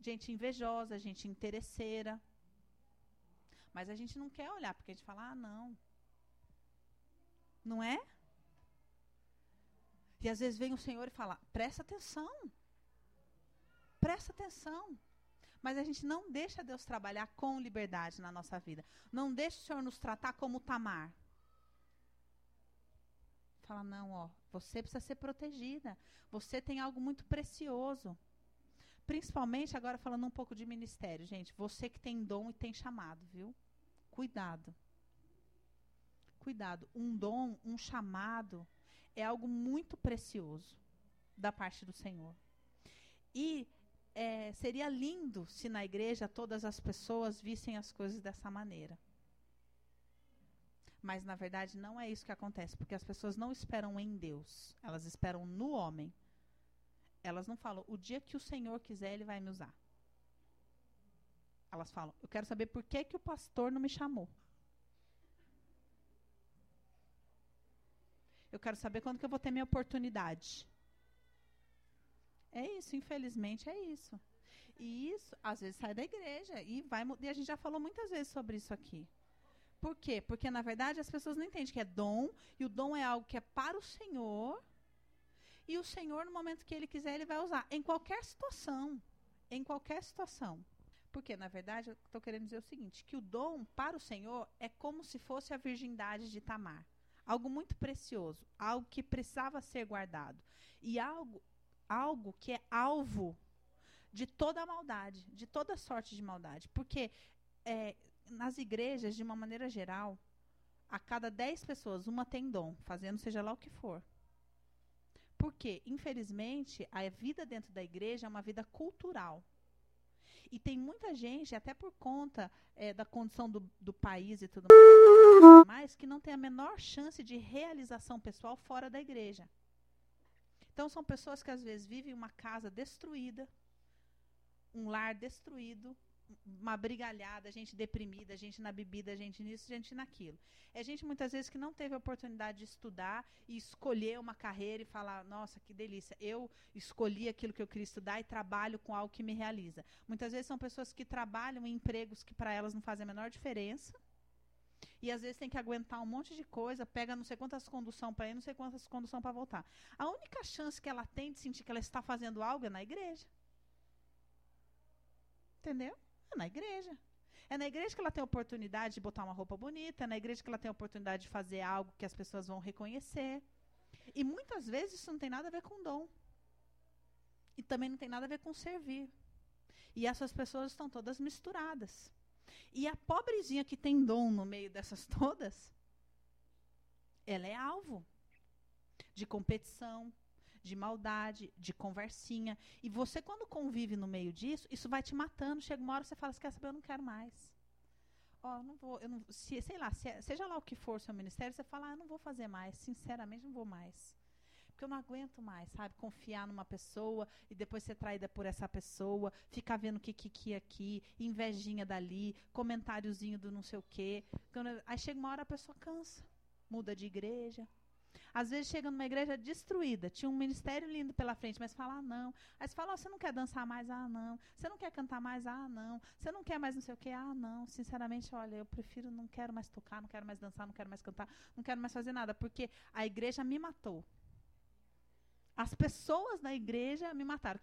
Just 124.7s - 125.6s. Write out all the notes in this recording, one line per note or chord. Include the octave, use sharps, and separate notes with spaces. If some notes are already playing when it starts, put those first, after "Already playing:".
Already playing: A4
G#4
A4
G#4
G4
E4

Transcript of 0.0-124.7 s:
Gente invejosa, gente interesseira. Mas a gente não quer olhar, porque a gente fala, ah, não. Não é? E às vezes vem o Senhor e fala, presta atenção. Presta atenção. Mas a gente não deixa Deus trabalhar com liberdade na nossa vida. Não deixa o Senhor nos tratar como Tamar. Fala, não, ó, você precisa ser protegida. Você tem algo muito precioso. Principalmente agora falando um pouco de ministério, gente. Você que tem dom e tem chamado, viu? Cuidado. Cuidado. Um dom, um chamado é algo muito precioso da parte do Senhor. E é, seria lindo se na igreja todas as pessoas vissem as coisas dessa maneira. Mas na verdade não é isso que acontece, porque as pessoas não esperam em Deus, elas esperam no homem. Elas não falam, o dia que o Senhor quiser, ele vai me usar. Elas falam, eu quero saber por que, que o pastor não me chamou. Eu quero saber quando que eu vou ter minha oportunidade. É isso, infelizmente é isso. E isso, às vezes, sai da igreja e vai. E a gente já falou muitas vezes sobre isso aqui. Por quê? Porque, na verdade, as pessoas não entendem que é dom, e o dom é algo que é para o Senhor, e o Senhor, no momento que ele quiser, ele vai usar. Em qualquer situação. Em qualquer situação. Porque, na verdade, eu estou querendo dizer o seguinte: que o dom para o Senhor é como se fosse a virgindade de Tamar. Algo muito precioso, algo que precisava ser guardado. E algo, algo que é alvo de toda a maldade, de toda sorte de maldade. Porque é, nas igrejas, de uma maneira geral, a cada dez pessoas, uma tem dom, fazendo seja lá o que for. Porque, infelizmente, a vida dentro da igreja é uma vida cultural. E tem muita gente, até por conta é, da condição do, do país e tudo